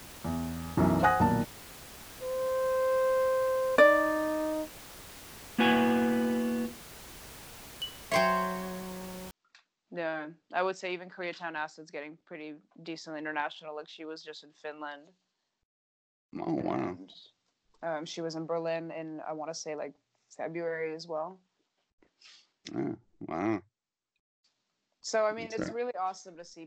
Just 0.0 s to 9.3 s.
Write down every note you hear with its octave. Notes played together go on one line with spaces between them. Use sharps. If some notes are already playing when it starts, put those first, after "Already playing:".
E2
B1 F#2 E3
C5 F#5 G#5 D#6 F#6 A#6
B1 A#2 D#3 A5
C5
D#4 D5
A#3 B3 E4 F#4 B4 G#5
F#7
F#3 C5 C#5 E5 G5